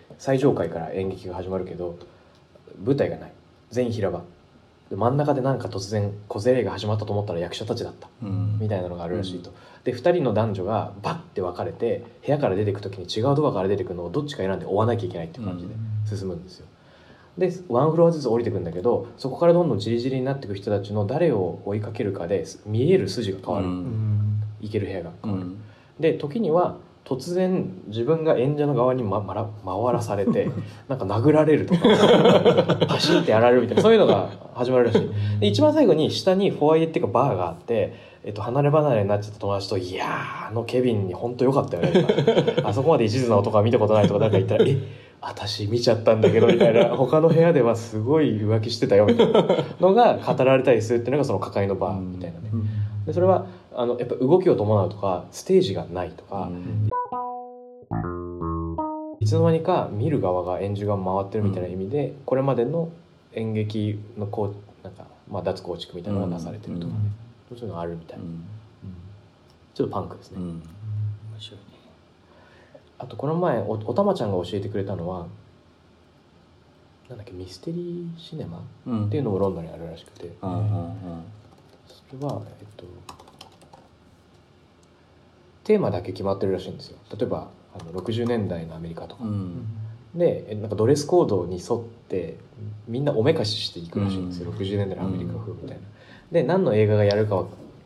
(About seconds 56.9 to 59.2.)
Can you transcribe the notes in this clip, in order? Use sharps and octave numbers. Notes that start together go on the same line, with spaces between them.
B4
B3
A1
F2
E2
D#4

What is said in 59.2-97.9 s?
いつの間にか見る側が演じが回ってるみたいな意味で、これまでの演劇のこうなんか、まあ、脱構築みたいなのがなされてるとかね、そういうのがあるみたい。な、ちょっとパンクですね、うん。面白いね。あとこの前おおたまちゃんが教えてくれたのはなんだっけミステリーシネマうん。っていうのもロンドンにあるらしくて。うんうん。それはえっとテーマだけ決まってるらしいんですよ。例えばあの60年代のアメリカとか、うん。でえなんかドレスコードに沿ってみんなおめかししていくらしいんですよ、うん。60年代のアメリカ風みたいな。で何の映画がやるかは